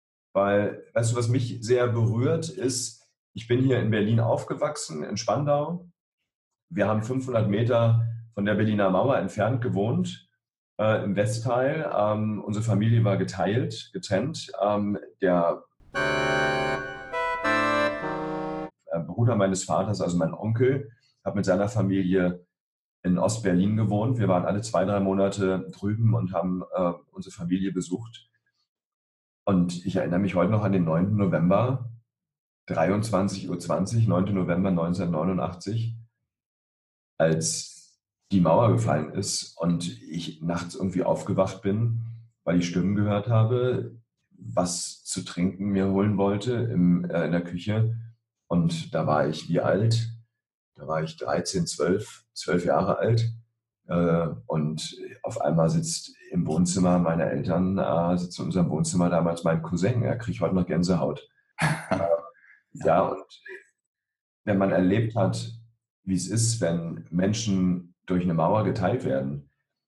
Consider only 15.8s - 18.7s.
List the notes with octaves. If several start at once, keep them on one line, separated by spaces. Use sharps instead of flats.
D2 C3 C4 C#5 G5 F#6
B4 E5
A2 D4 C5 D5 E5 E6
D#3 F#3